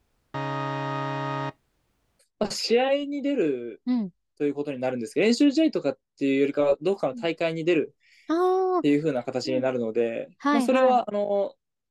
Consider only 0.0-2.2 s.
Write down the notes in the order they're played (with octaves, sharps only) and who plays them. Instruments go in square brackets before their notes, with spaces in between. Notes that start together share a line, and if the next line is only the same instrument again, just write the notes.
[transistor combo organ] C#3 D#4